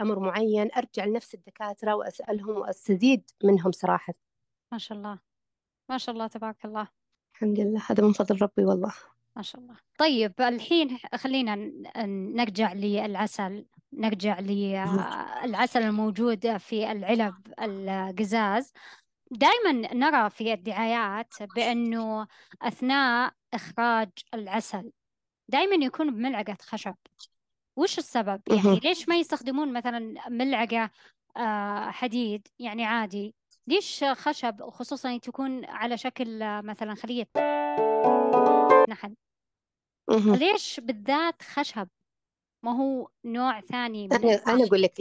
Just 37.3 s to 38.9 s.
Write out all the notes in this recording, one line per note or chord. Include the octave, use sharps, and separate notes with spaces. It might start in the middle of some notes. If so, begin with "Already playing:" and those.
D4 D5 E5 F#5
A3
B3 C#4
G#3 B3
D4
A4 C5 D5